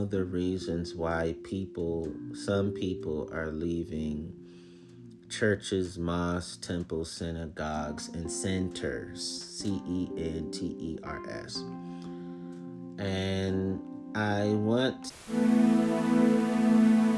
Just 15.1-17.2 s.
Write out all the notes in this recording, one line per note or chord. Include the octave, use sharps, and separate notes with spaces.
E3 A3 B3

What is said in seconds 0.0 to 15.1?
of the reasons why people, some people, are leaving churches, mosques, temples, synagogues, and centers. C E N T E R S. And I want